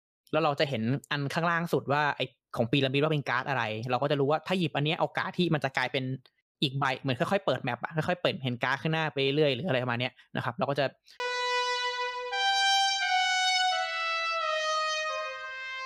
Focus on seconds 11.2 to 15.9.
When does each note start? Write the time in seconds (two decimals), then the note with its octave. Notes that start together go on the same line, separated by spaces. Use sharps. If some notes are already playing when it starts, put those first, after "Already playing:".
Already playing: B4
12.33 G5
13.02 F#5
13.72 E5
14.41 D#5
15.11 C5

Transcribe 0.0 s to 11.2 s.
แล้วเราจะเห็นอันข้างล่างสุดว่าไอ้ของพีระมิดว่าเป็นการ์ดอะไร เราก็จะรู้ว่าถ้าหยิบอันเนี้ยเอาการ์ดที่มันจะกลายเป็น อีกใบเหมือนค่อยๆเปิด map อะค่อยๆเปิดเห็นการ์ดข้างหน้าไปเรื่อยหรืออะไรประมาณเนี้ยนะครับ เราก็จะ